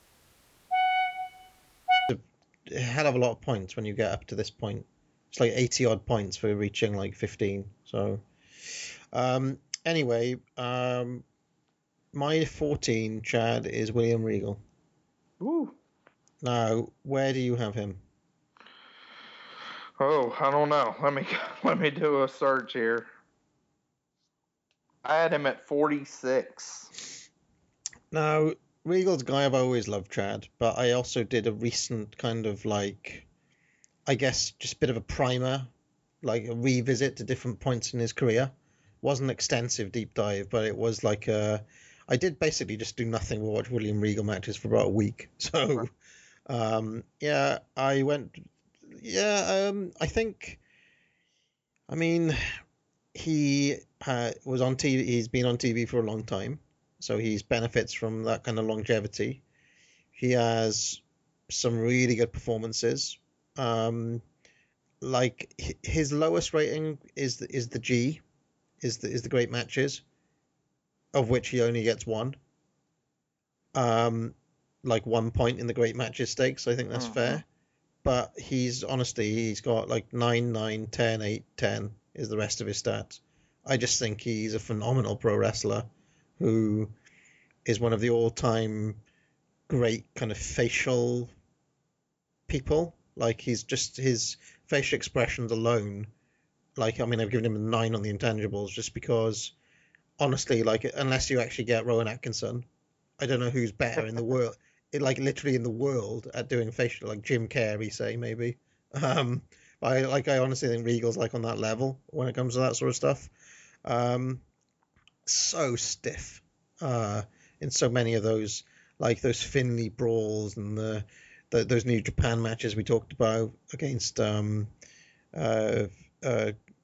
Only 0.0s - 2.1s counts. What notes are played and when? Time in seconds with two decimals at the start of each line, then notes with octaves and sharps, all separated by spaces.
0.71 F#5
1.88 F#5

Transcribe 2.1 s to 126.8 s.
a hell of a lot of points when you get up to this point. It's like 80 odd points for reaching like 15. So, um, anyway, um, my 14, Chad, is William Regal. Ooh. Now, where do you have him? Oh, I don't know. Let me let me do a search here. I had him at 46. Now, Regal's a guy I've always loved, Chad, but I also did a recent kind of like, I guess, just a bit of a primer, like a revisit to different points in his career. Wasn't an extensive deep dive, but it was like a. I did basically just do nothing but watch William Regal matches for about a week. So, um, yeah, I went. Yeah, um, I think. I mean, he uh, was on TV. He's been on TV for a long time, so he's benefits from that kind of longevity. He has some really good performances. Um, like his lowest rating is the, is the G, is the is the great matches, of which he only gets one. Um, like one point in the great matches stakes. I think that's Mhm. fair. But he's honestly he's got like 9, 9, 10, 8, 10 is the rest of his stats. I just think he's a phenomenal pro wrestler who is one of the all time great kind of facial people. Like he's just his facial expressions alone. Like I mean, I've given him a nine on the intangibles just because, honestly, like unless you actually get Rowan Atkinson, I don't know who's better in the world. It, like literally in the world at doing facial, like Jim Carrey, say maybe. Um, but I like I honestly think Regal's like on that level when it comes to that sort of stuff. Um, so stiff uh, in so many of those, like those Finlay brawls and the, those New Japan matches we talked about against um, uh, uh,